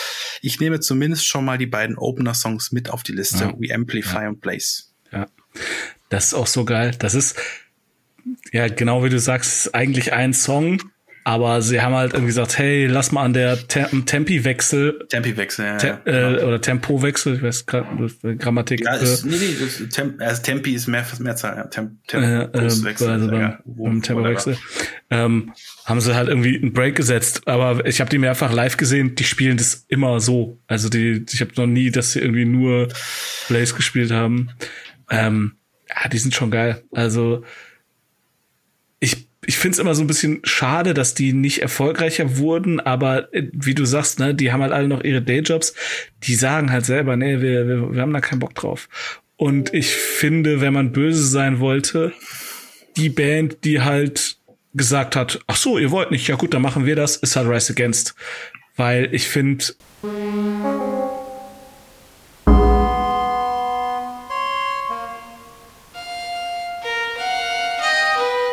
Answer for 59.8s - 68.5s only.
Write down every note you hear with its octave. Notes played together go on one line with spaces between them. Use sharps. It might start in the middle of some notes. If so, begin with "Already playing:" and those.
G#3
C#4
C4
A#1 G#3 B3 C6
C#5 C6
A#3
F5
A#4
F5 F#5
D#5 G5
B4